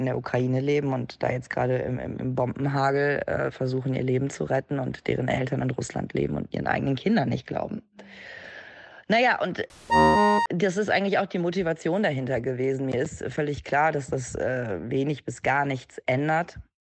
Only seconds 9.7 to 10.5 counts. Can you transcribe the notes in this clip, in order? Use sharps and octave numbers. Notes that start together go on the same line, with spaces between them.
D#2 A#5
G#3